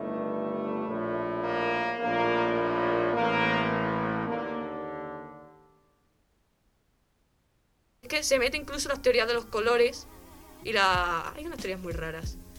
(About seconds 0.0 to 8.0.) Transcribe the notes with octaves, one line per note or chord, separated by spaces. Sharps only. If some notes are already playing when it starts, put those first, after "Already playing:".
Already playing: G1 G2 D#3 A3
A#1 A2
A#3
A#1 A2 A#3
A#3
A1 A2 A#3
A#3
D#2 D3 A#3